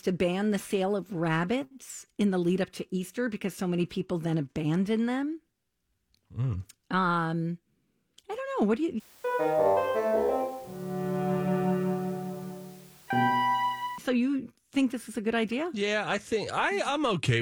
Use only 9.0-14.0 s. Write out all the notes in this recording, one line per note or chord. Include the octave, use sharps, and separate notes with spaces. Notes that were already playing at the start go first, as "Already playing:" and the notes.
B4
D#3
G2
C5
A3
C#2
C4
D3 F#3
B2 G5 B5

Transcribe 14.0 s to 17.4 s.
So you think this is a good idea? Yeah, I think I, I'm okay